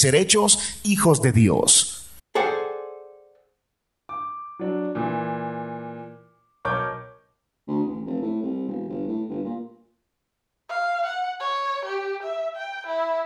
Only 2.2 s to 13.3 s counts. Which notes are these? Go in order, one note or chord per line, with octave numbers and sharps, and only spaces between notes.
G#4 A4 C5 D5 F#5 G5
D6
F#3 D4
A#2 E3
B1 A#4 C#5 C#6 D6 G6
D2
A1
F1
A2
C2
E1
G1
A2
G1
A#2
F5
F#5
C#5
G4
E5
G5
E4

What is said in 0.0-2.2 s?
ser hechos hijos de Dios,